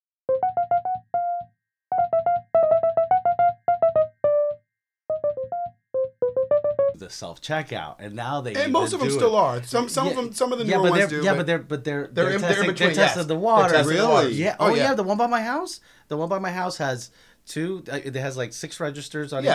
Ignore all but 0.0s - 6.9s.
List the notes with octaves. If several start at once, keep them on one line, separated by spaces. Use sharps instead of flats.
C5
F#5
F5
F5
F#5
F5
F#5
F5
E5
F5
E5
D#5
E5
E5
E5
F#5
F5
F5
F5
E5
D#5
D5
D#5
D5
C5
F5
C5
B4
C5
D5
D5
C#5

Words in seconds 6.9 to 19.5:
the self checkout, and now they And most of them still it. are. Some some of them some of the yeah, newer but ones they're, do. Yeah, but they're but they're They're in- they're in testing, between, They're testing yes. the water. testing the waters. Yeah. Oh, Oh, yeah. yeah. The one by my house. The one by my house has two. uh, It has like six registers on Yeah.